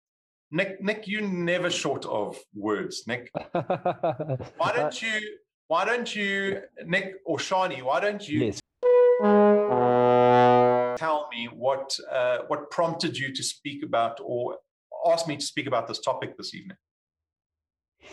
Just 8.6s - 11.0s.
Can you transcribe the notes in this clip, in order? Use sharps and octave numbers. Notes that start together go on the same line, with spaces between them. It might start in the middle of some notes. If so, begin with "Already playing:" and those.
B4
G#3
B2